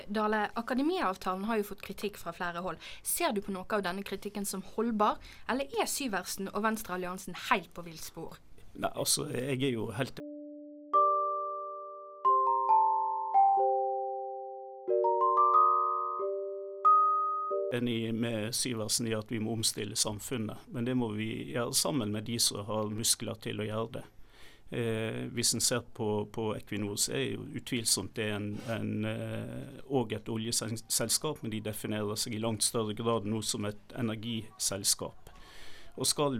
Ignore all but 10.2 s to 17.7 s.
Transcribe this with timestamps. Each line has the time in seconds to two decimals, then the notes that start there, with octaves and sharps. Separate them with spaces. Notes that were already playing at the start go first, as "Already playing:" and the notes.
Already playing: D4 D5
10.93 G4 A#4 D5 D6
12.25 G4 C5 C6
12.47 A#5
12.69 A5
13.34 G5
13.57 G4 C5
14.88 F#4 A#4 D5
15.04 A#5
15.21 C6
15.37 D6
15.54 D#6
16.19 G4 D5
16.85 D#6
17.50 G4 A#4 D5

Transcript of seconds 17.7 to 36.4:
enig med Syversen i at vi må omstille samfunnet. Men det må vi gjøre sammen med de som har muskler til å gjøre det. Eh, hvis en ser på, på, Equinor, så er jo utvilsomt det en, en, eh, et oljeselskap, men de definerer seg i langt større grad nå som et energiselskap. Og Skal